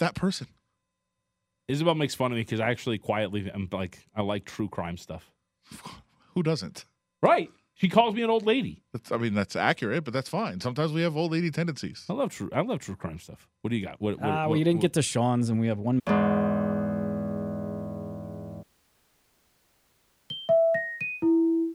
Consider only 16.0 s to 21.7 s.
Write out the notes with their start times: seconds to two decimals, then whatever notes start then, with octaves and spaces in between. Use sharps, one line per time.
16.06 E2 G#2
20.30 G7
20.49 E5
20.74 A#6
21.01 D#7
21.22 E4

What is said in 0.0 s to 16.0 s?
that person. Isabel makes fun of me because I actually quietly am like I like true crime stuff. Who doesn't? Right. She calls me an old lady. That's, I mean, that's accurate, but that's fine. Sometimes we have old lady tendencies. I love true. I love true crime stuff. What do you got? What? what, Ah, what- well, you didn't what- get to Sean's, and we have one